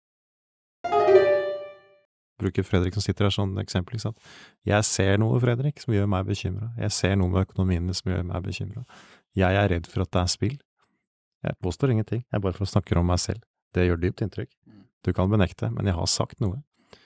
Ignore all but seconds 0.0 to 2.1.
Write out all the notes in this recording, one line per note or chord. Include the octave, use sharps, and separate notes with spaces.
F5
G#4
D#5
G4
D5